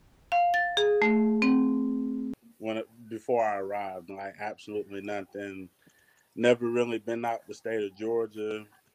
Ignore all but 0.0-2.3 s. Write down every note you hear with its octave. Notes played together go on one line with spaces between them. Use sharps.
F5
A6
G#4
A3
C4